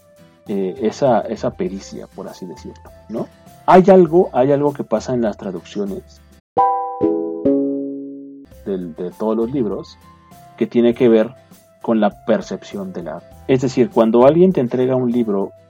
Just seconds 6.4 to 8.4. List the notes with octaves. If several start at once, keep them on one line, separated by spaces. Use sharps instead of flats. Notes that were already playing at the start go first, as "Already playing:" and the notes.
B4 G5 B5
E4 G#4 B4
C#4 G#4 C#5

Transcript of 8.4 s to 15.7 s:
de todos los libros que tiene que ver con la percepción del arte. Es decir, cuando alguien te entrega un libro